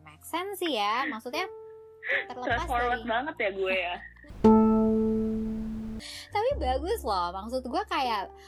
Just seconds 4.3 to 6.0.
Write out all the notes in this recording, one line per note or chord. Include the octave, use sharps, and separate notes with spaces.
A3 A4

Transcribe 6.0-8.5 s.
Tapi bagus loh maksud gue kayak